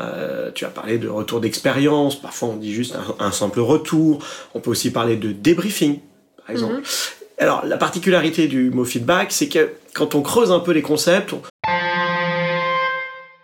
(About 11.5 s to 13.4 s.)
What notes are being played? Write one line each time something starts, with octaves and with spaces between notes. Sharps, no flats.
C5 A5